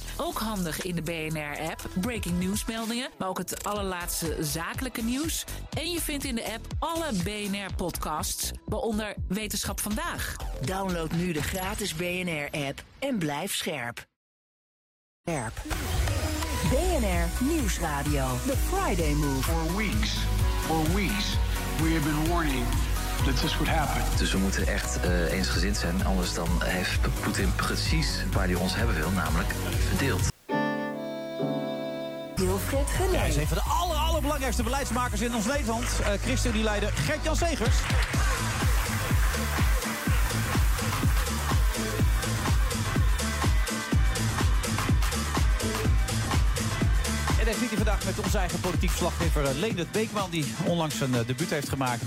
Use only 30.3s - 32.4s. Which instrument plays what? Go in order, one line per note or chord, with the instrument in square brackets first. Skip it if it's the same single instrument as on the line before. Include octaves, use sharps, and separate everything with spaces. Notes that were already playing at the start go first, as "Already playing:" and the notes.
[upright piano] D3 A3 C4 G4 [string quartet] D4
[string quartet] E4
[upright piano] D3 A3 C4 G4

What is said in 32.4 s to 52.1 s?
Wilfred Ja, hij is Genee. een van de aller, allerbelangrijkste beleidsmakers in ons Nederland. Uh, ChristenUnie-leider Gert-Jan Segers. En daar zit hij vandaag met onze eigen politiek verslaggever uh, Leendert Beekman... die onlangs een uh, debuut heeft gemaakt.